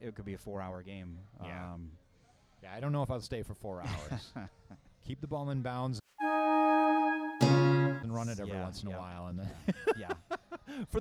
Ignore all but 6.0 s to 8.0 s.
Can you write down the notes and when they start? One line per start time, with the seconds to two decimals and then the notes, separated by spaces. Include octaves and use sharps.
6.21 D#4 G#5
7.41 C#3 C#4 F4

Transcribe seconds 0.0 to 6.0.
It could be a four-hour game. Yeah. Um, Yeah, I don't know if I'll stay for four hours. Keep the ball in bounds